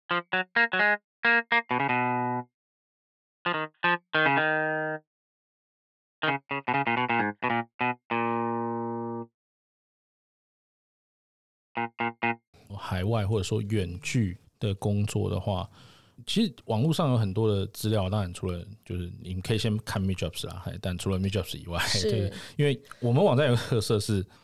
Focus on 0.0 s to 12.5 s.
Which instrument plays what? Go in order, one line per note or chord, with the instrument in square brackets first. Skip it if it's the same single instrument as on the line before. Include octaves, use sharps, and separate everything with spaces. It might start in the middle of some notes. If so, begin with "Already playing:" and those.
[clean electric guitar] F3
F#3
A#3
F#3
G#3
A#3
A#3
B2
C#3
B2
F3
D#3
F3
D#3
C#3
D#3
D#3
C#3
C#3
B2
C#3
A#2
B2
A#2
G#2
B2
A#2
B2
A#2
A#2
A#2
A#2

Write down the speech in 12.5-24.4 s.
海外或者说远距的工作的话，其实网络上有很多的资料。当然，除了就是你们可以先看 Meet Jobs 啦，但除了 Meet Jobs 以外，对，因为我们网站有个特色是。